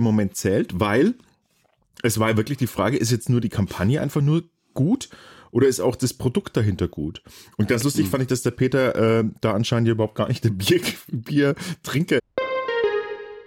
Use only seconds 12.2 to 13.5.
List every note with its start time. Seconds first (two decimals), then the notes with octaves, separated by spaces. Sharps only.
12.38 C5
12.68 A#4
12.84 G#4